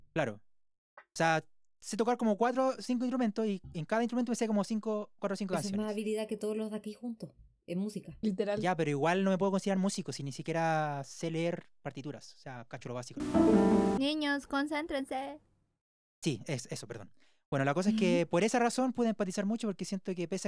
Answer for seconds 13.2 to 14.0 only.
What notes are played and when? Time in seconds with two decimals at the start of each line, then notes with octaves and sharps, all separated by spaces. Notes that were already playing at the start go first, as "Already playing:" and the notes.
Already playing: B1 B2 D4
13.34 B1 B2 E4
13.47 A3
13.53 G3
13.71 G3